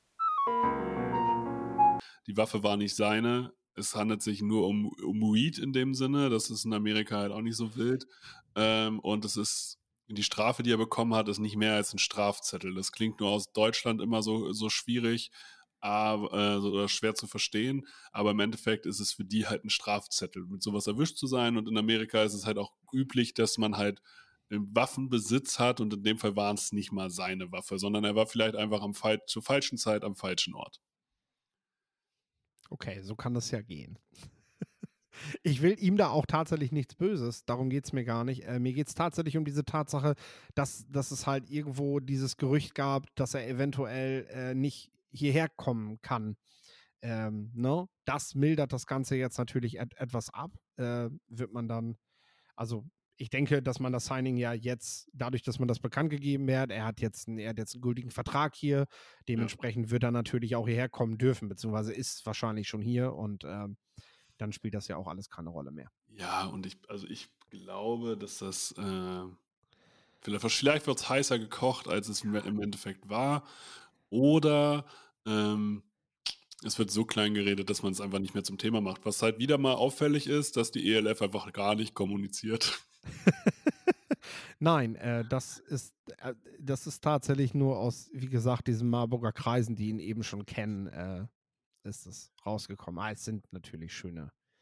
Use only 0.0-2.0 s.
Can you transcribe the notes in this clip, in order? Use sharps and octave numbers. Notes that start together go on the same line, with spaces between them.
E6
D#6
C#6
A#3 B5
C#2
F#3
B2
A#2 A#5
A#2
C#4
F#3
G#5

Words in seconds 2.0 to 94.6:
die Waffe war nicht seine, es handelt sich nur um, um Weed in dem Sinne, das ist in Amerika halt auch nicht so wild. Ähm, und es ist die Strafe, die er bekommen hat, ist nicht mehr als ein Strafzettel. Das klingt nur aus Deutschland immer so, so schwierig, äh, schwer zu verstehen, aber im Endeffekt ist es für die halt ein Strafzettel, mit sowas erwischt zu sein. Und in Amerika ist es halt auch üblich, dass man halt Waffenbesitz hat und in dem Fall war es nicht mal seine Waffe, sondern er war vielleicht einfach am zur falschen Zeit am falschen Ort. Okay, so kann das ja gehen. Ich will ihm da auch tatsächlich nichts Böses, darum geht es mir gar nicht. Äh, mir geht es tatsächlich um diese Tatsache, dass, dass es halt irgendwo dieses Gerücht gab, dass er eventuell äh, nicht hierher kommen kann. Ähm, ne? Das mildert das Ganze jetzt natürlich et etwas ab. Äh, wird man dann, also ich denke, dass man das Signing ja jetzt, dadurch, dass man das bekannt gegeben hat, er hat jetzt, einen, er hat jetzt einen gültigen Vertrag hier, dementsprechend ja. wird er natürlich auch hierher kommen dürfen, beziehungsweise ist wahrscheinlich schon hier und ähm, dann spielt das ja auch alles keine Rolle mehr. Ja, und ich, also ich glaube, dass das äh, vielleicht, vielleicht wird es heißer gekocht, als es im Endeffekt war. Oder ähm, es wird so klein geredet, dass man es einfach nicht mehr zum Thema macht. Was halt wieder mal auffällig ist, dass die ELF einfach gar nicht kommuniziert. Nein, äh, das, ist, äh, das ist tatsächlich nur aus, wie gesagt, diesen Marburger Kreisen, die ihn eben schon kennen, äh, ist es rausgekommen. Ah, es sind natürlich schöne,